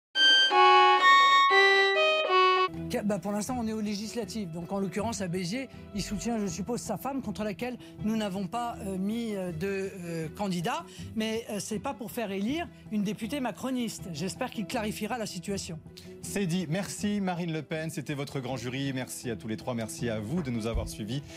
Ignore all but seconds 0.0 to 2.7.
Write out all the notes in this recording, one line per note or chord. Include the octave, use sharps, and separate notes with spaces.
G6
F#4 G#5
C#6 A#6
G4 B6
D#5
F#4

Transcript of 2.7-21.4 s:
Bah, pour l'instant, on est aux législatives. Donc, en l'occurrence, à Béziers, il soutient, je suppose, sa femme, contre laquelle nous n'avons pas euh, mis de candidat. Mais c'est pas pour faire élire une députée macroniste. J'espère qu'il clarifiera la situation. C'est dit. Merci Marine Le Pen. C'était votre grand jury. Merci à tous les trois. Merci à de nous avoir suivis.